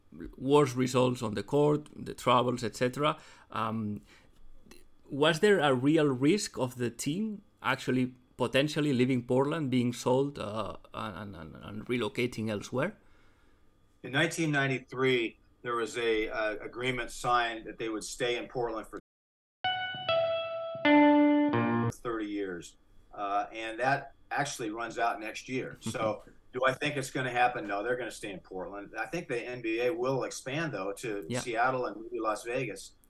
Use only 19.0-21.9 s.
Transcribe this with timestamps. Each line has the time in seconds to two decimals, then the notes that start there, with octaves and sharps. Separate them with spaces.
19.64 F#5
20.09 E5
20.85 D4
21.53 A#2